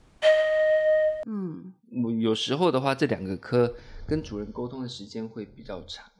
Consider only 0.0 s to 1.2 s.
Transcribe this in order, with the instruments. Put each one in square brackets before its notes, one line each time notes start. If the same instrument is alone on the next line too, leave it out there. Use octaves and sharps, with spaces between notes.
[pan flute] D#5